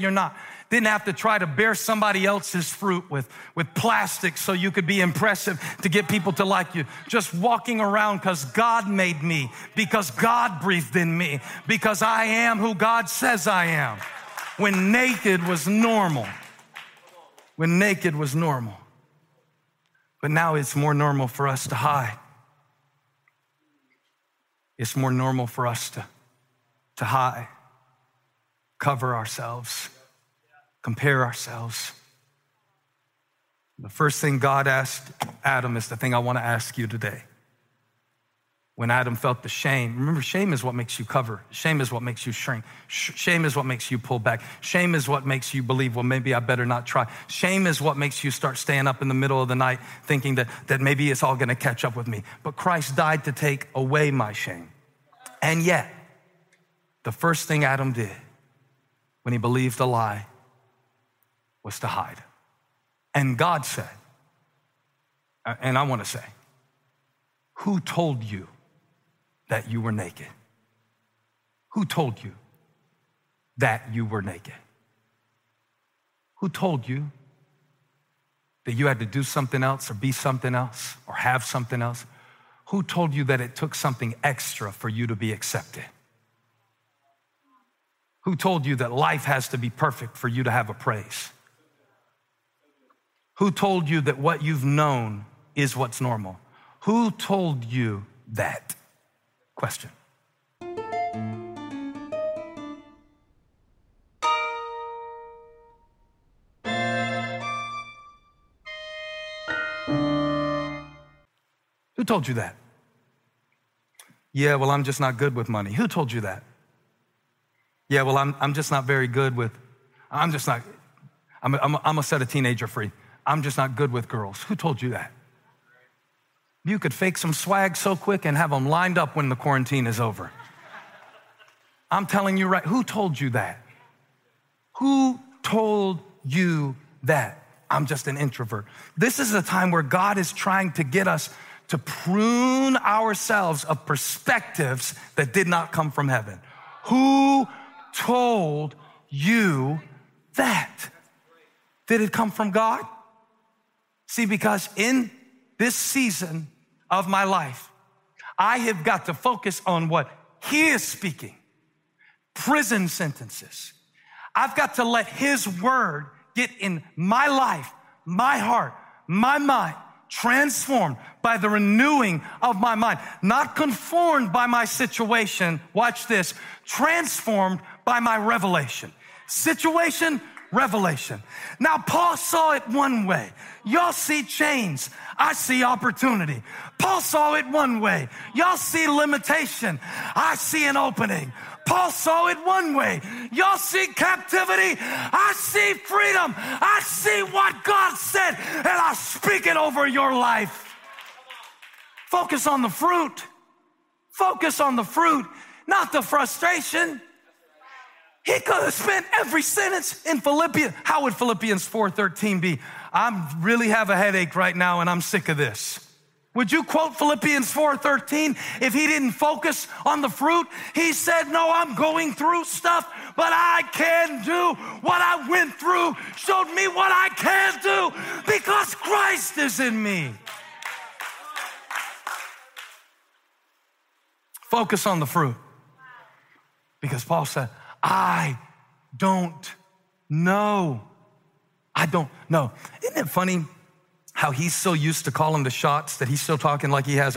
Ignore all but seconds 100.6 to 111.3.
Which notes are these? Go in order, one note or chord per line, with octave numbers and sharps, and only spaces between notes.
F4
A4
F5
A2
F4
D4
C#4
D4
D#5
E4
D4
A#4 D#5
A#2 C5 E5 F5 A6
D6
D#5 C6
F6 F#6 A#6
C2 D3 D5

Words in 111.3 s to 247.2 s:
Who told you that? Yeah, well, I'm just not good with money. Who told you that? Yeah, well, I'm, I'm just not very good with, I'm just not, I'm, I'm, I'm gonna set a teenager free. I'm just not good with girls. Who told you that? You could fake some swag so quick and have them lined up when the quarantine is over. I'm telling you right, who told you that? Who told you that? I'm just an introvert. This is a time where God is trying to get us to prune ourselves of perspectives that did not come from heaven. Who told you that? Did it come from God? See, because in this season of my life, I have got to focus on what He is speaking. Prison sentences. I've got to let His word get in my life, my heart, my mind, transformed by the renewing of my mind, not conformed by my situation. Watch this, transformed by my revelation. Situation, revelation. Now, Paul saw it one way. Y'all see chains. I see opportunity. Paul saw it one way. Y'all see limitation. I see an opening. Paul saw it one way. Y'all see captivity. I see freedom. I see what God said, and I speak it over your life. Focus on the fruit. Focus on the fruit, not the frustration. He could have spent every sentence in Philippians. How would Philippians 4:13 be? I'm really have a headache right now and I'm sick of this. Would you quote Philippians 4:13 if he didn't focus on the fruit? He said, "No, I'm going through stuff, but I can do what I went through. Showed me what I can do because Christ is in me." Focus on the fruit. Because Paul said, I don't know. I don't know. Isn't it funny how he's so used to calling the shots that he's still talking like he has